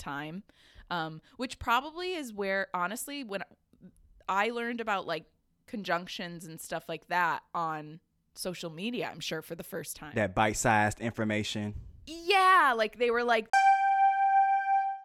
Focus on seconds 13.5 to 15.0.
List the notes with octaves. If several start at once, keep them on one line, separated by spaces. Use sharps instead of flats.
G5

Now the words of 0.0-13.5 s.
time. Um which probably is where honestly when I learned about like conjunctions and stuff like that on social media, I'm sure for the first time. that bite-sized information. Yeah, like they were like,